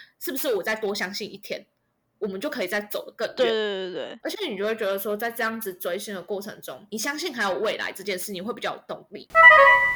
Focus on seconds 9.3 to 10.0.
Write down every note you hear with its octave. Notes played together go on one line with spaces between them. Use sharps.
E5
B5
D#5
C#5
B5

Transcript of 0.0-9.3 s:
是不是我再多相信一天？我们就可以再走得更远。对对对对，而且你就会觉得说，在这样子追星的过程中，你相信还有未来这件事，你会比较有动力。